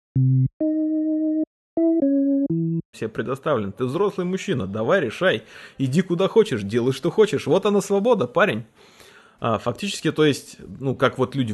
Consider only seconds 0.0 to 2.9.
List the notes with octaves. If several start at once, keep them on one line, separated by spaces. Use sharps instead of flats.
C3
D#4
E4
C#4
E3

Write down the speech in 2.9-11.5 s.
себе предоставлен, ты взрослый мужчина, давай решай, иди куда хочешь, делай что хочешь, вот она свобода, парень. А, фактически, то есть, ну, как вот люди